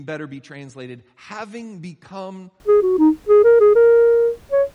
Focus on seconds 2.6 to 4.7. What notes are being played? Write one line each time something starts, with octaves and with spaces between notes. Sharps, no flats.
G#4
F#4
D#4
G#4
A#4
G#4
A#4
C#5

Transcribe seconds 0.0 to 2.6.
better be translated, having become